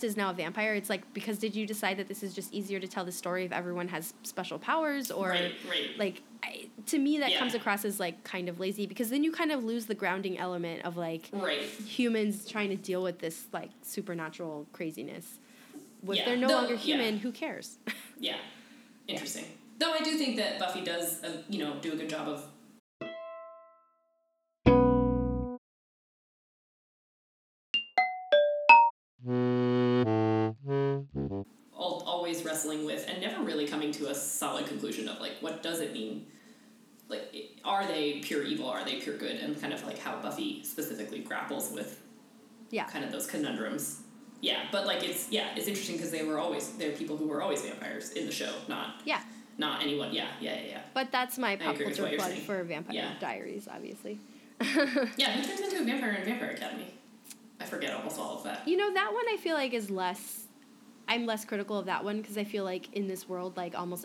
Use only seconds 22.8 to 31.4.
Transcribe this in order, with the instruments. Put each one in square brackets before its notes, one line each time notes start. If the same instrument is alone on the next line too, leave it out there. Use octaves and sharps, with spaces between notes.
[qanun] E5 C6
[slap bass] B1 G#3 C#4 [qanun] B3
[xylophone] F7
F#5
D5
A#5
[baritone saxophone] B2
A2
C#3
C#2
G2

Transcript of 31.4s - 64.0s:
always wrestling with and never really coming to a solid conclusion of like what does it mean. Like, are they pure evil? Are they pure good? And kind of like how Buffy specifically grapples with yeah. kind of those conundrums. Yeah, but like it's yeah, it's interesting because they were always they're people who were always vampires in the show, not Yeah. not anyone. Yeah, yeah, yeah, yeah. But that's my pop culture plug for Vampire Yeah. Diaries, obviously. Yeah, who turns into a vampire in Vampire Academy? I forget almost all of that. You know, that one I feel like is less. I'm less critical of that one because I feel like in this world, like almost